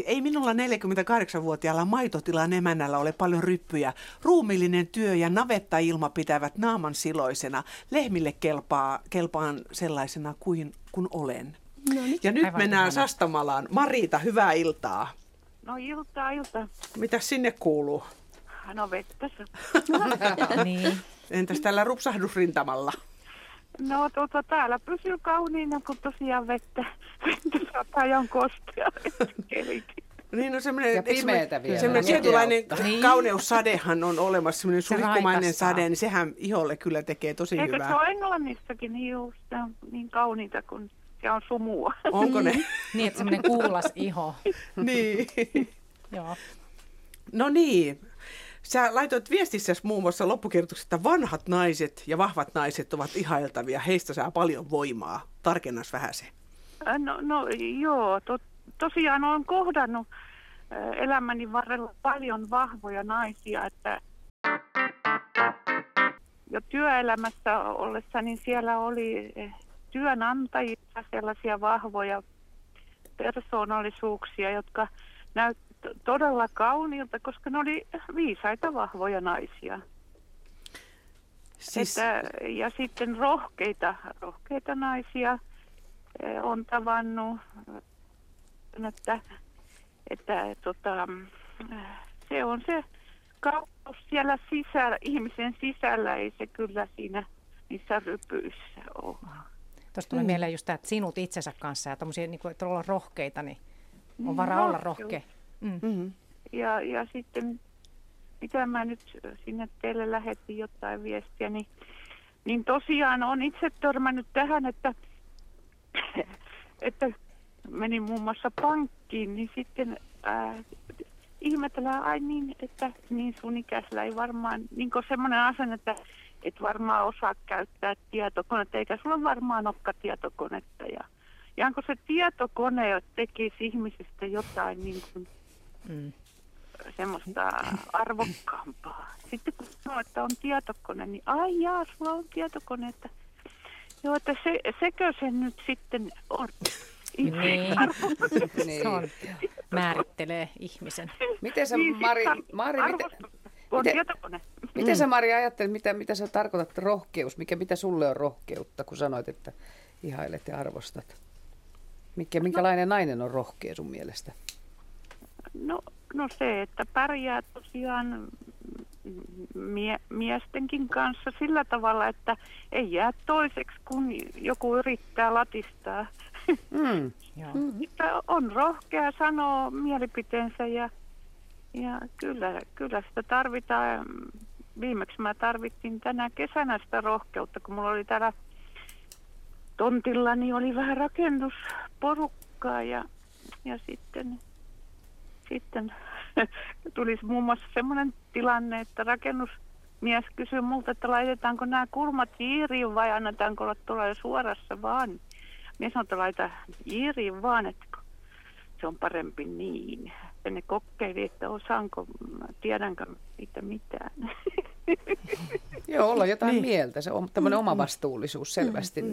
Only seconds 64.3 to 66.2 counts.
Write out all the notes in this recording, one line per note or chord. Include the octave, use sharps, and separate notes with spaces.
F#3 A3 D4 G4
G3 C4 G4
D3 A3 D#4
A#2 G3 A#3 F#4 A4
F#3 C4 D#4 A4
G3 C4 D#4 G4